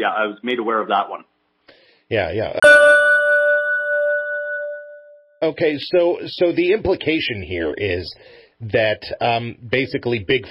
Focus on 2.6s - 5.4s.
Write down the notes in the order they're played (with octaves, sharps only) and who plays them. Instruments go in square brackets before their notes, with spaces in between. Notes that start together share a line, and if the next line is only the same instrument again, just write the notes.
[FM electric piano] D5 F#6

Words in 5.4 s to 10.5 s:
Okay, so so the implication here is that um, basically big